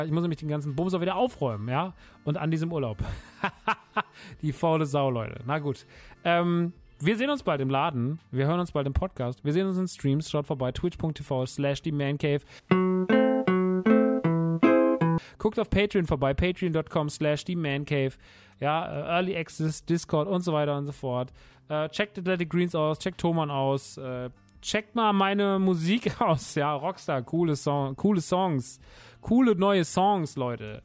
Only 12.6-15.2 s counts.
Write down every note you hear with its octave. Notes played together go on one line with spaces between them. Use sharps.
F#3
A3 C4
F#3
A3 C4
E3
C4 E4 G#4 C5
E3